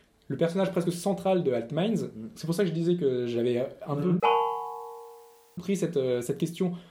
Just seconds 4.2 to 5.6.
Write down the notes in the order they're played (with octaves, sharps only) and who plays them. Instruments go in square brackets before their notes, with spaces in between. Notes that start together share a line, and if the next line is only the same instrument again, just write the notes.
[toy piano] A#4 F#5 G#5 A5 B5 C#6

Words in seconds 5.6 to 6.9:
pris cette, cette question